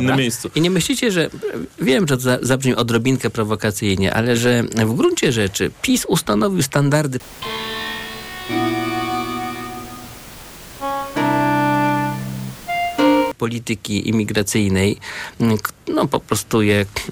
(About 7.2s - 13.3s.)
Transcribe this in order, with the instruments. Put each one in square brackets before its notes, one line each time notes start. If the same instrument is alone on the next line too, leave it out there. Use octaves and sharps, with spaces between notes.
[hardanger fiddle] A3 [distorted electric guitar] F#4 C6
[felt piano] A#2 E4 [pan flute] B3 [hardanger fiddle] F#5 D6
[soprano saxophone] C#4
[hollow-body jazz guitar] C2 E4 A#4 [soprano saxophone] D4
[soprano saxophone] F5
[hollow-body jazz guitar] D4 C5 [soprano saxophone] A#4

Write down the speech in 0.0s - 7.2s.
No innym miejscu. I nie myślicie, że wiem, że to za- zabrzmi odrobinkę prowokacyjnie, ale że w gruncie rzeczy PiS ustanowił standardy